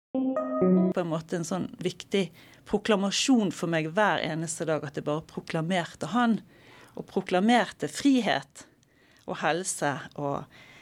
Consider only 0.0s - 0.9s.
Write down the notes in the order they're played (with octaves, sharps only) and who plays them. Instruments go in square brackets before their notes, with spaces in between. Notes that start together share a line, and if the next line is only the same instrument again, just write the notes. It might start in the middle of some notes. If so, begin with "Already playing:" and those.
[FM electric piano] C4
D#5
F#3
E4